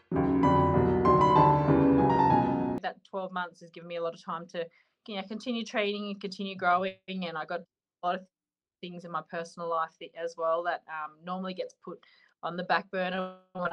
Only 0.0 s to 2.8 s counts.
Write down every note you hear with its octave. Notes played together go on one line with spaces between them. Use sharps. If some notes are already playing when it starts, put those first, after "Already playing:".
D#2 C#3 F#3
F2 D3 F#3 B5
C2 B2 F#3
D#2 D3 F#3 C6
B5
D#2 D3 G3 A5
E2 C#3 E3 G3
C#2 C#3 F#3 G#5
A#5
A5
C#2 B2 F#3 G#5